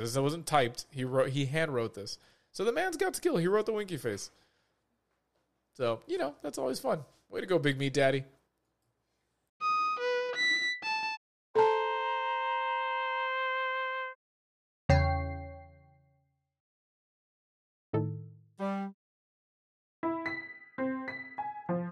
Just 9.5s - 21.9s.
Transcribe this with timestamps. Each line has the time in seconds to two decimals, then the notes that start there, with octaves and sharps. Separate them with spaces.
9.62 D#6
10.00 B4
10.36 B6
10.83 A5
11.55 A4 C5 A5 A#5
14.89 E2 C#3 C#5 G5 C7
17.93 A2 D#3 A4
18.60 G3
20.03 E4
20.26 B6
20.78 C4
21.08 B6
21.38 G#5
21.69 F3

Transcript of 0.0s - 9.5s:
This wasn't typed. He wrote. He hand wrote this. So the man's got skill. He wrote the winky face. So you know that's always fun. Way to go, Big Meat Daddy.